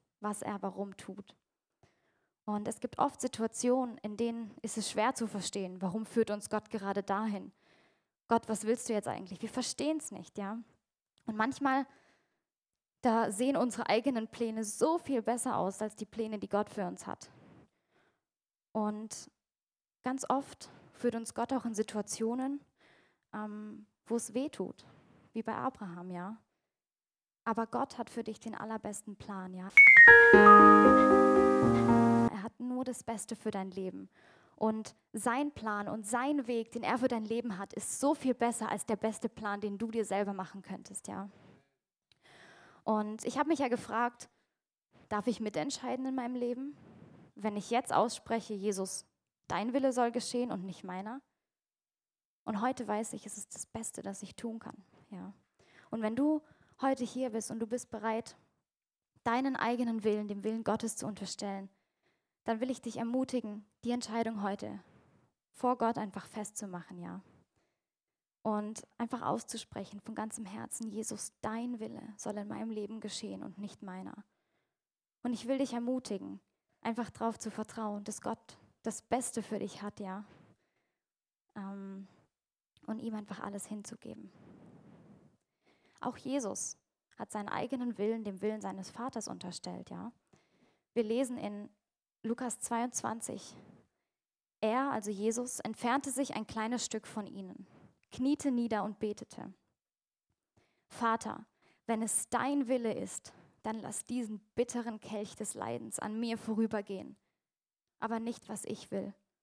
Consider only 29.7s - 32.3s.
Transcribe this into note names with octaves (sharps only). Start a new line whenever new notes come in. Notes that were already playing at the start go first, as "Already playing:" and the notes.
C#7
C7
A#6
A#4 G#6
G#3
D#6
D#4
C4
G4
G4
A#2
A#3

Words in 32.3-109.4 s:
Er hat nur das Beste für dein Leben. Und sein Plan und sein Weg, den er für dein Leben hat, ist so viel besser als der beste Plan, den du dir selber machen könntest, ja. Und ich habe mich ja gefragt, darf ich mitentscheiden in meinem Leben? Wenn ich jetzt ausspreche, Jesus, dein Wille soll geschehen und nicht meiner? Und heute weiß ich, es ist das Beste, das ich tun kann, ja. Und wenn du heute hier bist und du bist bereit, deinen eigenen Willen dem Willen Gottes zu unterstellen, dann will ich dich ermutigen, die Entscheidung heute vor Gott einfach festzumachen, ja. Und einfach auszusprechen von ganzem Herzen, Jesus, dein Wille soll in meinem Leben geschehen und nicht meiner. Und ich will dich ermutigen, einfach darauf zu vertrauen, dass Gott das Beste für dich hat, ja. Ähm, und ihm einfach alles hinzugeben. Auch Jesus hat seinen eigenen Willen dem Willen seines Vaters unterstellt, ja. Wir lesen in Lukas 22, Er, also Jesus, entfernte sich ein kleines Stück von ihnen, kniete nieder und betete. Vater, wenn es dein Wille ist, dann lass diesen bitteren Kelch des Leidens an mir vorübergehen. Aber nicht, was ich will,